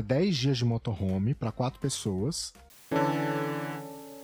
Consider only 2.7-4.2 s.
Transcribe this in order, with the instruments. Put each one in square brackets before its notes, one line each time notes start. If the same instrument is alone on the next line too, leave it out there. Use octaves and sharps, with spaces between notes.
[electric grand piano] D3 E3 [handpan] C#4 A4 D5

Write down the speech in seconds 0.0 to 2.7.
10 dias de motorhome para quatro pessoas,